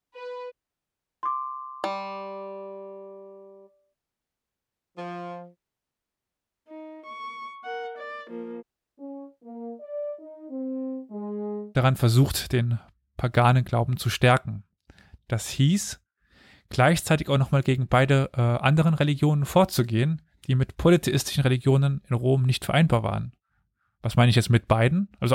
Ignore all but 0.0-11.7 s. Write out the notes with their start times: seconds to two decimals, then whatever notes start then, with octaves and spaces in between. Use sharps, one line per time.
0.15 B4
1.23 C6 D6
1.84 G3
4.97 F3
6.68 D#4
7.06 C#6
7.64 A#4 F#5
7.98 D5
8.30 F3 A#3
8.99 C#4
9.43 A#3
9.80 D5
10.18 D#4
10.49 C4
11.11 G#3